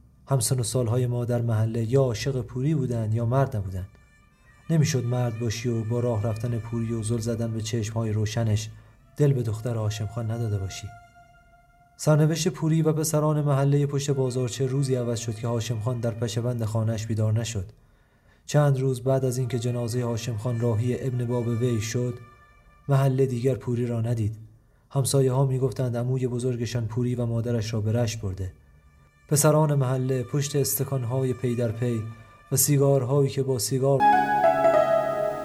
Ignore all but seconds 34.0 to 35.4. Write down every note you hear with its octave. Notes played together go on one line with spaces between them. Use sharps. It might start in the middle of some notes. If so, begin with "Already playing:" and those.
Already playing: C#3 G#3 G#5
F#5
E5
E5
D#5